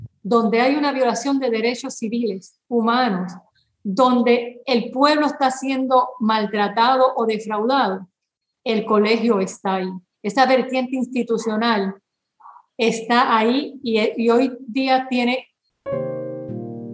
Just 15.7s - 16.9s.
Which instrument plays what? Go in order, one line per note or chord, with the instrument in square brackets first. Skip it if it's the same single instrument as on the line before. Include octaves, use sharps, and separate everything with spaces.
[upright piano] C#5
[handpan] C3 D#3 A#3 D#4 G4 [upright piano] C5
[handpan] A#2 G3 A#3 F4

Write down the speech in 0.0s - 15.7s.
donde hay una violación de derechos civiles, humanos, donde el pueblo está siendo maltratado o defraudado, el colegio está ahí. Esa vertiente institucional está ahí y hoy día tiene